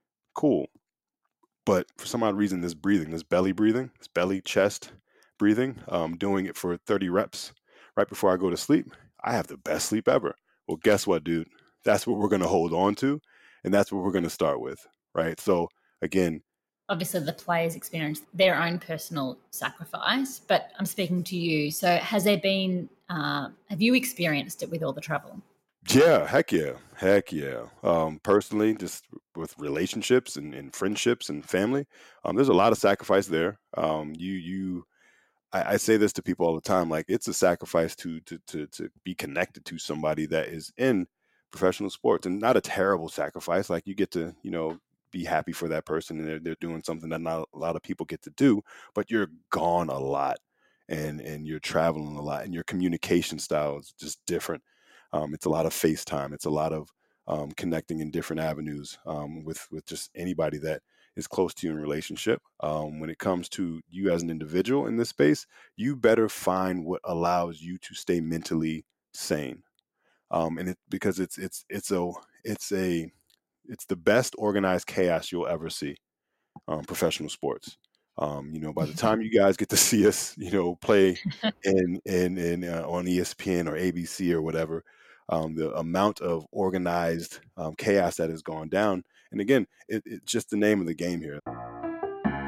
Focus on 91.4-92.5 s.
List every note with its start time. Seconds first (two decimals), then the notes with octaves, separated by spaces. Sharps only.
91.46 A#1
91.83 E4
92.03 G4
92.25 C#2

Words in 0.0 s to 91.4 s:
Cool. But for some odd reason, this breathing, this belly breathing, this belly chest breathing, um, doing it for 30 reps right before I go to sleep, I have the best sleep ever. Well, guess what, dude? That's what we're going to hold on to. And that's what we're going to start with. Right. So, again, obviously the players experience their own personal sacrifice, but I'm speaking to you. So, has there been, uh, have you experienced it with all the travel? Yeah, heck yeah, heck yeah. Um, personally, just with relationships and, and friendships and family, um, there's a lot of sacrifice there. Um, you you I, I, say this to people all the time. Like it's a sacrifice to, to to to be connected to somebody that is in professional sports, and not a terrible sacrifice. Like you get to you know be happy for that person, and they're they're doing something that not a lot of people get to do. But you're gone a lot, and and you're traveling a lot, and your communication style is just different. Um, it's a lot of FaceTime. It's a lot of um, connecting in different avenues um, with with just anybody that is close to you in relationship. Um, when it comes to you as an individual in this space, you better find what allows you to stay mentally sane. Um, and it because it's it's it's a it's a it's the best organized chaos you'll ever see. Um, professional sports. Um, you know, by the time you guys get to see us, you know, play in in in uh, on ESPN or ABC or whatever, um, the amount of organized um, chaos that has gone down. And again, it, it's just the name of the game here.